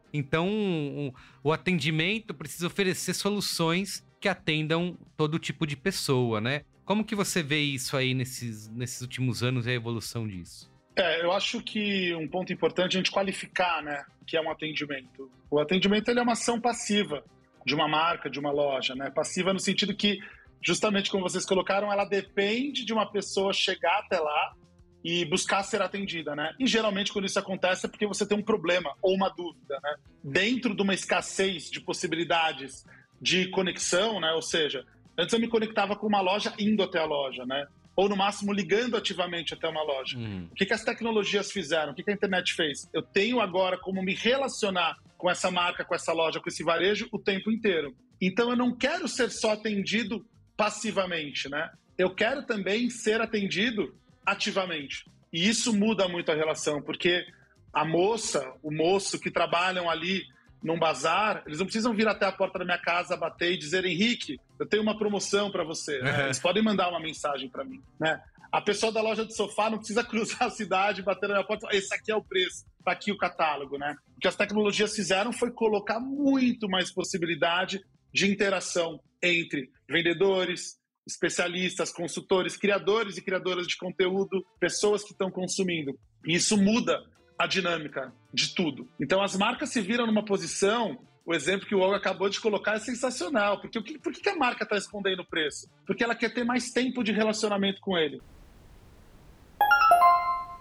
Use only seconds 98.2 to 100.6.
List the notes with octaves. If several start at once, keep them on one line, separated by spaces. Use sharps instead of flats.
G#5
F6
E6
F5
C6